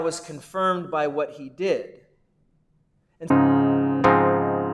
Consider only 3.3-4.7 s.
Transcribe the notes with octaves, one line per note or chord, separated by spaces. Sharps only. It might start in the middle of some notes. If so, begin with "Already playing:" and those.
Already playing: G#2 C#3 F3 G#3 C4 D#4
G#2 F3 G#3 C4 D#4